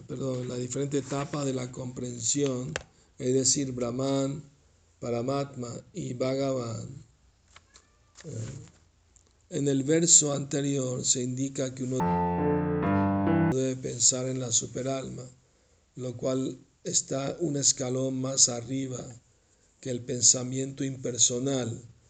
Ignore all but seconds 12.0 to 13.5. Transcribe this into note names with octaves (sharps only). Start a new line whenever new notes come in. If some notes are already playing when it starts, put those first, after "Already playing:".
Already playing: F2 A5
D3
G2
E3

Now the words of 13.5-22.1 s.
debe pensar en la superalma, lo cual está un escalón más arriba que el pensamiento impersonal